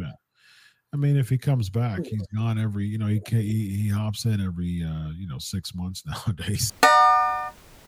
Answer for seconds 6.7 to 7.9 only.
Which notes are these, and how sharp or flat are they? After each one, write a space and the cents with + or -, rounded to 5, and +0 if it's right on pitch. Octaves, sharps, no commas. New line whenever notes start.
D5 +45 F#5 +0 A#5 +15